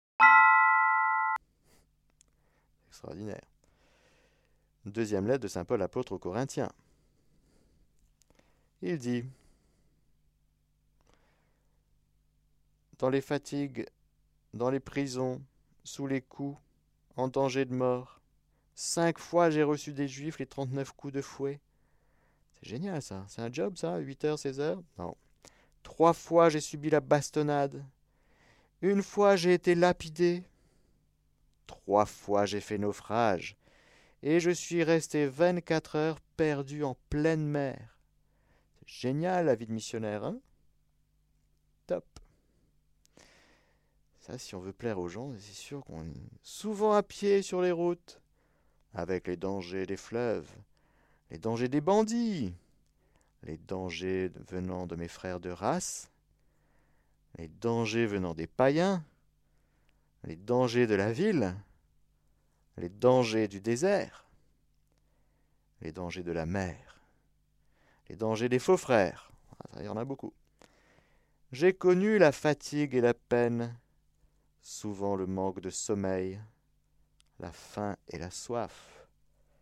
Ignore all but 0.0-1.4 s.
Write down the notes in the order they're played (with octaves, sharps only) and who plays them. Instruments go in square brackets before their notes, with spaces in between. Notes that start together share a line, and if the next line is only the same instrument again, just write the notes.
[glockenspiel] A5 C6 E6 F6 B6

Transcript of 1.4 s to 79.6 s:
Extraordinaire. Deuxième lettre de Saint Paul apôtre aux Corinthiens. Il dit Dans les fatigues, dans les prisons, sous les coups, en danger de mort, cinq fois j'ai reçu des juifs les trente-neuf coups de fouet. C'est génial ça. C'est un job ça, 8 heures, 16 heures? Non. Trois fois j'ai subi la bastonnade. Une fois j'ai été lapidé. Trois fois j'ai fait naufrage. Et je suis resté vingt-quatre heures perdu en pleine mer. C'est génial la vie de missionnaire, hein? Top. Ça, si on veut plaire aux gens, c'est sûr qu'on est souvent à pied sur les routes, avec les dangers des fleuves, les dangers des bandits, les dangers venant de mes frères de race, les dangers venant des païens, les dangers de la ville, les dangers du désert, les dangers de la mer, les dangers des faux frères. Ah, il y en a beaucoup. J'ai connu la fatigue et la peine, souvent le manque de sommeil, la faim et la soif,